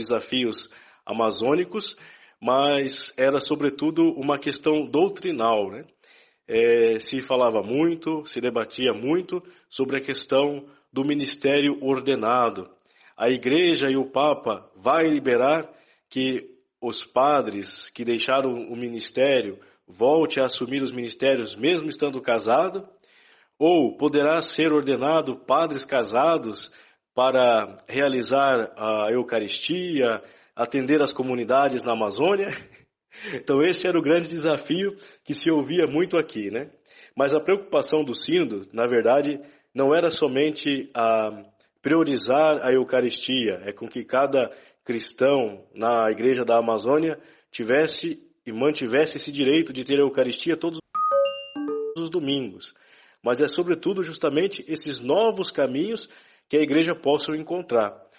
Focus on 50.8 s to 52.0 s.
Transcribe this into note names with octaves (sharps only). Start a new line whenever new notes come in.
D#6
C#5
F7
D4
A4